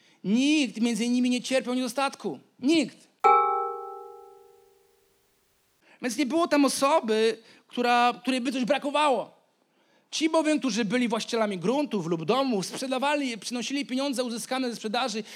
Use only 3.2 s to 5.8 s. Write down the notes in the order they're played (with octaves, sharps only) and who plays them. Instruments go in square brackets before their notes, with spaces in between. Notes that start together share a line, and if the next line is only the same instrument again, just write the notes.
[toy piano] G4 G#4 A#4 G5 G#5 E6